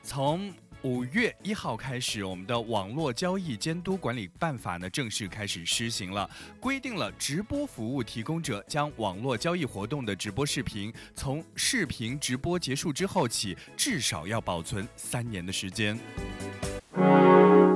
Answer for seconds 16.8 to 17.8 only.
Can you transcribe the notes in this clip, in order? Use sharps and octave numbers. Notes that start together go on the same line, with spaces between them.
D#3 F#3 C#4 G#4